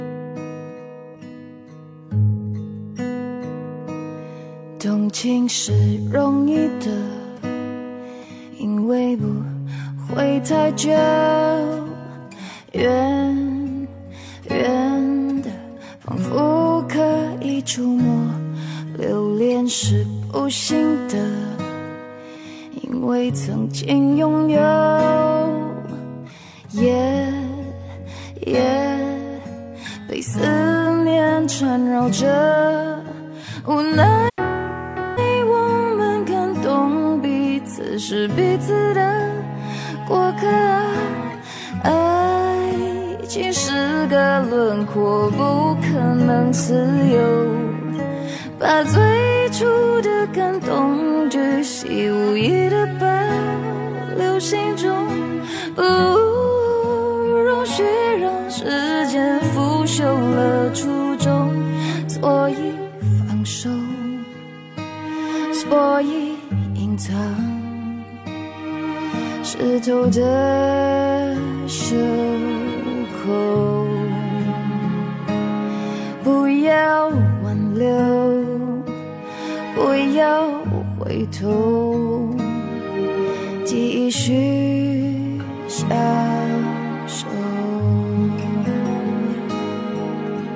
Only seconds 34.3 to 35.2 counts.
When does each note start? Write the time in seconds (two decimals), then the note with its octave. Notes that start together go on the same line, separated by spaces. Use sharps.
34.38 E2 B2 F#4
34.68 F#4
34.97 F#4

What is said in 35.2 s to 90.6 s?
我们感动彼此。是彼此的过客，爱情是个轮廓，不可能自由。把最初的感动巨细无意的保留心中，不容许让时间腐朽了初衷，所以放手，所以隐藏。湿透的袖口，不要挽留，不要回头，继续享受。